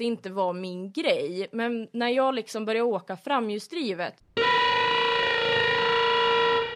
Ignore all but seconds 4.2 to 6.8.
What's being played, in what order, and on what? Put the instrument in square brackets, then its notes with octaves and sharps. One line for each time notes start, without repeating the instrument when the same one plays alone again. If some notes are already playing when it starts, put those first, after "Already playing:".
[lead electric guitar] A#4 B4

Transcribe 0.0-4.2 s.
det inte var min grej, men när jag liksom började åka framhjulsdrivet